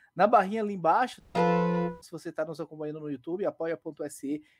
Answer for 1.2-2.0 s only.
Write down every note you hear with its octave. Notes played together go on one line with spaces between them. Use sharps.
F3 F4 G#4 A4 B4